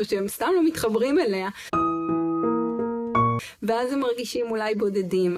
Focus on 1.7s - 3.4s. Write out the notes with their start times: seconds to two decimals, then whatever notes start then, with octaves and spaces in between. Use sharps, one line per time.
1.73 E3 D#6
2.09 E3
2.43 A#3
2.79 A#3
3.15 A#2 C#6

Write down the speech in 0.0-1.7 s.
שהם סתם לא מתחברים אליה,